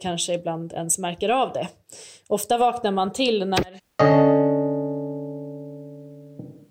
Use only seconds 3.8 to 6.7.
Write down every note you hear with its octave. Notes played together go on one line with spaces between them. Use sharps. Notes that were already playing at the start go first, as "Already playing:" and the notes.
D3 C#4 D#5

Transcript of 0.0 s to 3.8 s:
kanske ibland ens märker av det. Ofta vaknar man till när